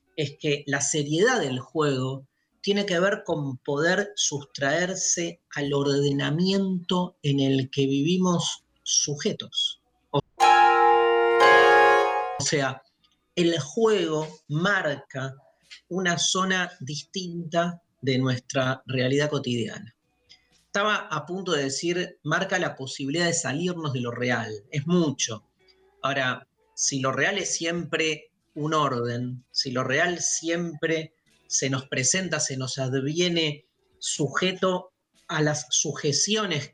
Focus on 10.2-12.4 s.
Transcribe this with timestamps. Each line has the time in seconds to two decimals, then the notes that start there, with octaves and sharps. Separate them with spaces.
10.40 F4 A#4 G5 G#5 E6
11.40 G#4 C5 C#5 F#5 G#5